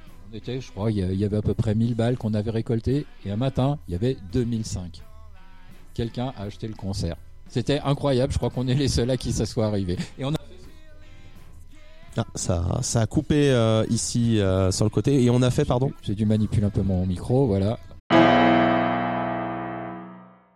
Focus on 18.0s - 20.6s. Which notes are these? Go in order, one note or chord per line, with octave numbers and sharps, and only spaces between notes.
B1 E2 E4 C5 G#5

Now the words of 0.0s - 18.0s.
on était je crois il y avait à peu près 1000 balles qu'on avait récoltées et un matin il y avait 2005 quelqu'un a acheté le concert. C'était incroyable, je crois qu'on est les seuls à qui ça soit arrivé. Et on a Ah, ça, ça a coupé euh, ici euh, sur le côté et on a fait, pardon. j'ai dû manipuler un peu mon micro, voilà.